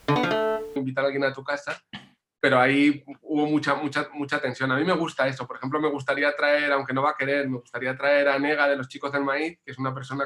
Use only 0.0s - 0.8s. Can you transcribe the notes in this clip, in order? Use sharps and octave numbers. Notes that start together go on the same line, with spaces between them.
D3
B3
F3
A3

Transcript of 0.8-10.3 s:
invitar a alguien a tu casa, pero ahí hubo mucha, mucha, mucha tensión. A mí me gusta eso, por ejemplo, me gustaría traer, aunque no va a querer, me gustaría traer a Nega de los Chicos del Maíz, que es una persona